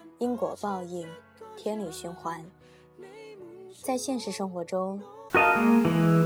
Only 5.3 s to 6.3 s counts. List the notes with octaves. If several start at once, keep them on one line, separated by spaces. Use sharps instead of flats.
F#4 A#4 D#5 F5 A5
G#3 A#3
E3 G#3